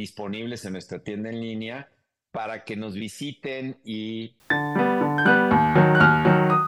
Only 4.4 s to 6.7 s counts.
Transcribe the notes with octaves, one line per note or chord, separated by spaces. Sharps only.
D3 A6
G3 B3
D3
G6
G3 B3 F#6
D#2
D#3 F#3
F#6
D#2 F6
D#3 F#3
D#6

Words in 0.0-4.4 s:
disponibles en nuestra tienda en línea para que nos visiten y